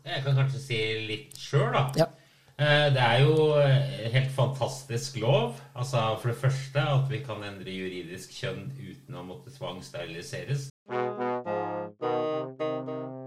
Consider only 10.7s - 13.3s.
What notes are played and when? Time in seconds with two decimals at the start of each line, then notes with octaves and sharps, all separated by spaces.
10.88 B2 G#3
11.17 B2
11.46 G#2 F3
12.02 B2 D#3
12.30 C3
12.59 C3 D#3
12.87 D#3